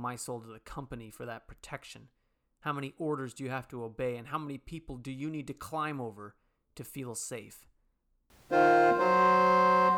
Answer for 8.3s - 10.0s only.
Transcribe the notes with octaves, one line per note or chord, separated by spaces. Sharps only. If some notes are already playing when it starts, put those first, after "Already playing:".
D#3 F4 C5
F#3 C5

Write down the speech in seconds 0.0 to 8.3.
my soul to the company for that protection. How many orders do you have to obey, and how many people do you need to climb over to feel safe?